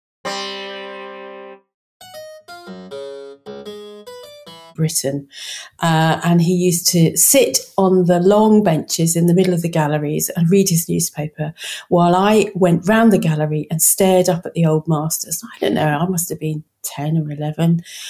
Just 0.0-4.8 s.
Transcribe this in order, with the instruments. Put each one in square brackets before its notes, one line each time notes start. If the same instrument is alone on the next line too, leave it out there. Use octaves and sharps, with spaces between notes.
[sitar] G3 C4
[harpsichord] F#5
D#5
F4
F#2
C#3
C#2
G#3
B4
D5
E3